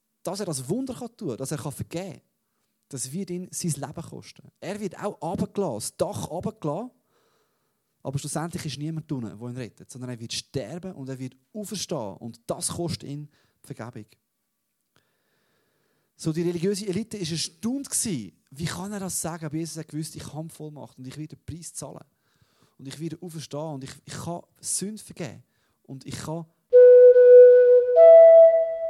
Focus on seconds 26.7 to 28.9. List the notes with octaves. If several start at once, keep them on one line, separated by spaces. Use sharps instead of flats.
B4
B4
E5